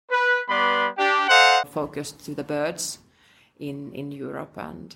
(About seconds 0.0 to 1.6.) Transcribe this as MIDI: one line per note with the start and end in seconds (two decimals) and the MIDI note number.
0.10 0.42 71
0.49 0.89 55
0.49 0.89 59
0.49 0.89 71
0.49 0.89 74
0.49 0.89 83
0.49 0.89 84
0.98 1.23 62
0.98 1.23 67
1.29 1.60 69
1.29 1.60 72
1.29 1.60 75
1.29 1.60 77
1.29 1.60 78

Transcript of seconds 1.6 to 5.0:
focused to the birds in, in Europe and